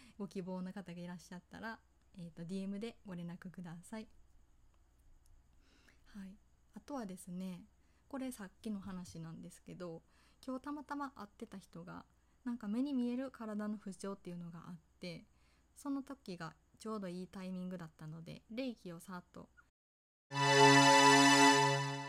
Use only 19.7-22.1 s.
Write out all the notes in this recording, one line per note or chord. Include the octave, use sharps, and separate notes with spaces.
C#3 A5 B5